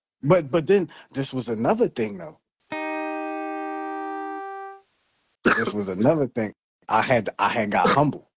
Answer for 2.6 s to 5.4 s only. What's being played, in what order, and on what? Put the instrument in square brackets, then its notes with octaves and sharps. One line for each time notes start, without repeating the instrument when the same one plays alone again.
[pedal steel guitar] D#4 [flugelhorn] G4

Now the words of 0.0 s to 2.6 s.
But but then this was another thing though.